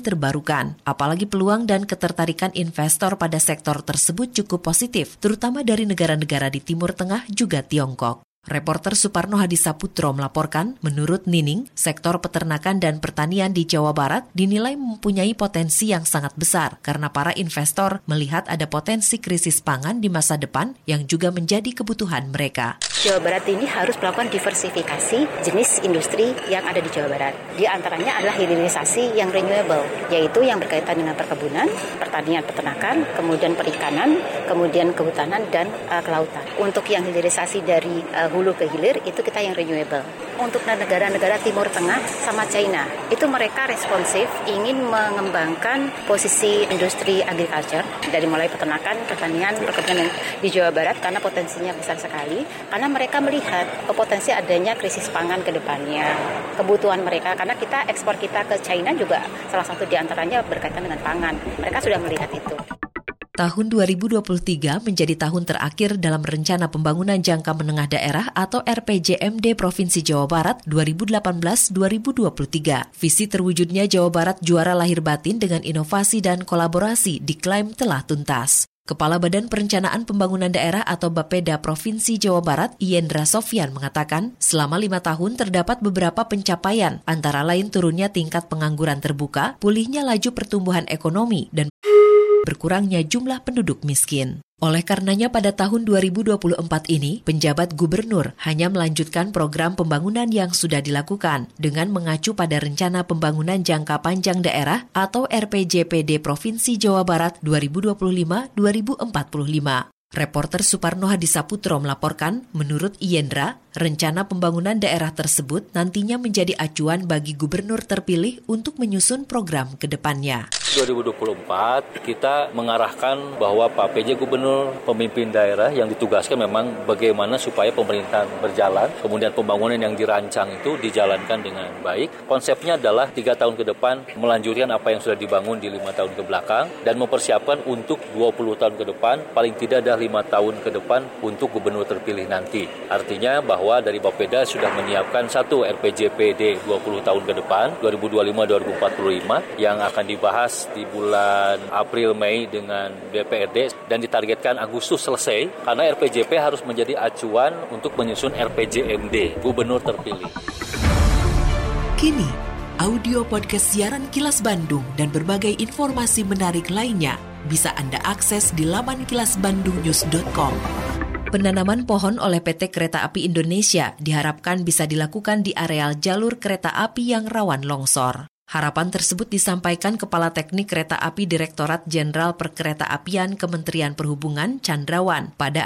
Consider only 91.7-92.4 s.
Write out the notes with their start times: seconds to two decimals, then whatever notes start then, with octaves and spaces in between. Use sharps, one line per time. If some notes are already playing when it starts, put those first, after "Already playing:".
91.85 G#4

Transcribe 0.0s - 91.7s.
terbarukan. Apalagi peluang dan ketertarikan investor pada sektor tersebut cukup positif, terutama dari negara-negara di Timur Tengah juga Tiongkok. Reporter Suparno Hadisaputro melaporkan, menurut Nining, sektor peternakan dan pertanian di Jawa Barat dinilai mempunyai potensi yang sangat besar karena para investor melihat ada potensi krisis pangan di masa depan yang juga menjadi kebutuhan mereka. Jawa Barat ini harus melakukan diversifikasi jenis industri yang ada di Jawa Barat. Di antaranya adalah hilirisasi yang renewable, yaitu yang berkaitan dengan perkebunan, pertanian peternakan, kemudian perikanan, kemudian kehutanan, dan uh, kelautan. Untuk yang hilirisasi dari uh, hulu ke hilir, itu kita yang renewable. Untuk negara-negara Timur Tengah sama China, itu mereka responsif ingin mengembangkan posisi industri agriculture dari mulai peternakan, pertanian, perkebunan di Jawa Barat karena potensinya besar sekali. Karena mereka melihat potensi adanya krisis pangan ke depannya, kebutuhan mereka karena kita ekspor kita ke China juga salah satu di antaranya berkaitan dengan pangan. Mereka sudah melihat itu. Tahun 2023 menjadi tahun terakhir dalam Rencana Pembangunan Jangka Menengah Daerah atau RPJMD Provinsi Jawa Barat 2018-2023. Visi terwujudnya Jawa Barat juara lahir batin dengan inovasi dan kolaborasi diklaim telah tuntas. Kepala Badan Perencanaan Pembangunan Daerah atau Bapeda Provinsi Jawa Barat, Yendra Sofyan mengatakan, selama lima tahun terdapat beberapa pencapaian, antara lain turunnya tingkat pengangguran terbuka, pulihnya laju pertumbuhan ekonomi, dan